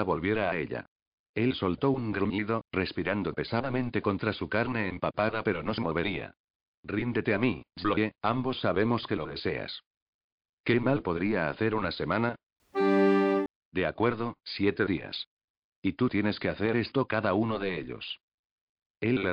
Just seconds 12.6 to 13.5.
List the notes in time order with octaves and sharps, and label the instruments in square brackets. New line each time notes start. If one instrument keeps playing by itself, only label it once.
[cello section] G3 D4 [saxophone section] G4